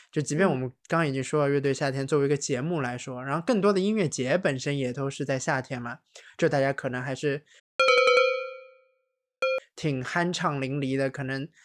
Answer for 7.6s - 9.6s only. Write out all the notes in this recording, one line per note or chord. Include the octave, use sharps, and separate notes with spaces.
C5
B4
C5
B4
C5
C5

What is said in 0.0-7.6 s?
就即便我嗯们刚刚已经说了乐队夏天作为一个节目来说，然后更多的音乐节本身也都是在夏天嘛，就大家可能还是